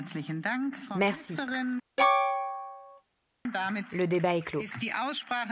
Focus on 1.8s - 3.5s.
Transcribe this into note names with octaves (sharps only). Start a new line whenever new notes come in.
C#5 G5 C#6 D6